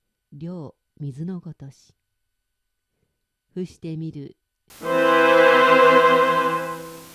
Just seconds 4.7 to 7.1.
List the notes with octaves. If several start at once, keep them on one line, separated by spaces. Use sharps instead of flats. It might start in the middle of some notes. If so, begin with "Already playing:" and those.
E3 C4 B4 C5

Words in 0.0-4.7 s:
量水のごとし。伏してみる